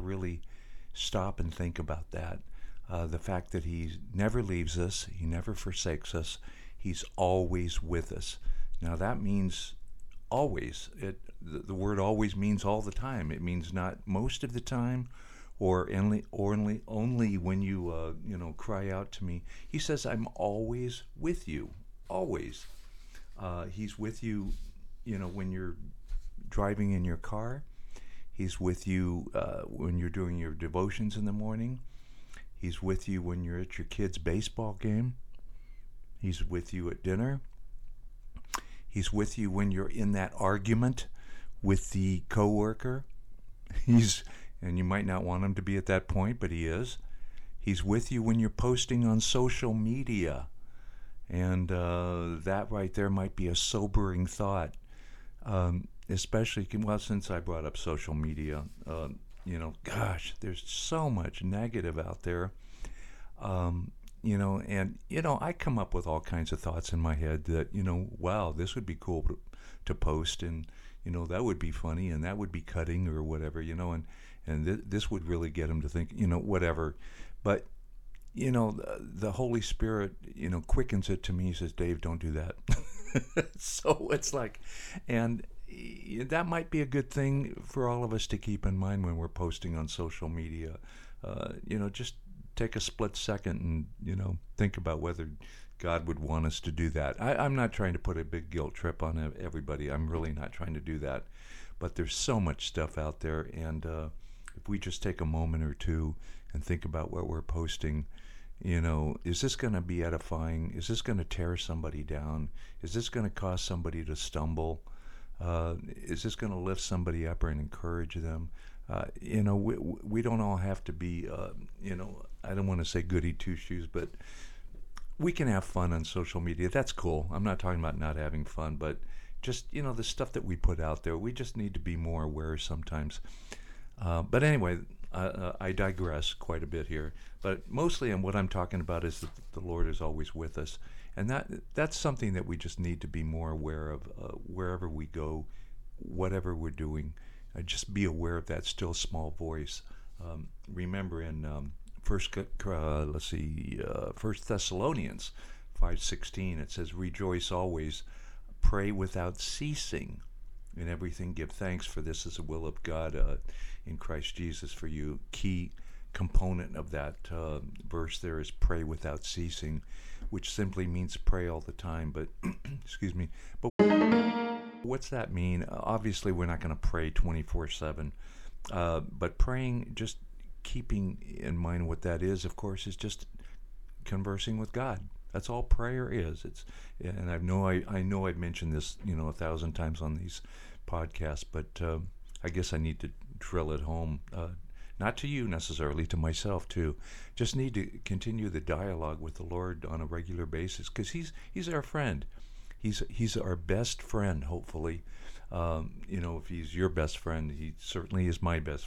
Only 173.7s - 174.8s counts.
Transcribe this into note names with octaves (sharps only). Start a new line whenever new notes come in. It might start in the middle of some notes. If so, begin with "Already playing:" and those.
G#3
D#4
A3
A#3